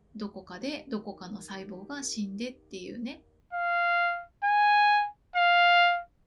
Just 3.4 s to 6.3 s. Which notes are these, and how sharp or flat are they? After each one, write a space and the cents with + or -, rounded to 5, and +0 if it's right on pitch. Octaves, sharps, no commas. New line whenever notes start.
F5 -10
G#5 +0
F5 +5